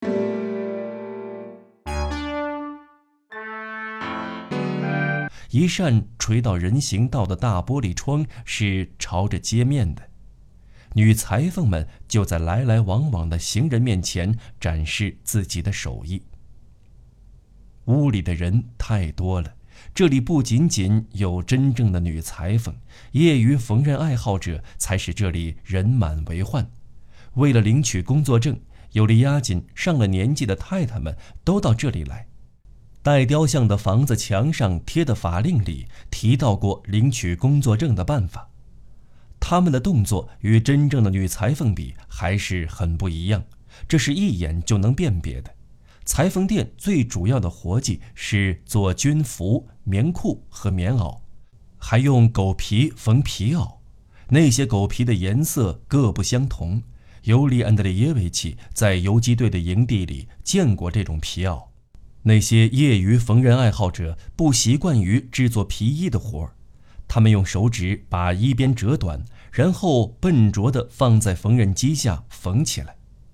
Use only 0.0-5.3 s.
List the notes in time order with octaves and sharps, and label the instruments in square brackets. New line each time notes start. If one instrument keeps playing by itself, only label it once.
[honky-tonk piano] A#2 G3 A3
[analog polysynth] D2 G#5
D4
[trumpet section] A3 [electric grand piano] A6
[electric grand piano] F2 A2
[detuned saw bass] D3 [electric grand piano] F#3 G#3 B3
[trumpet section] D5 F5 G5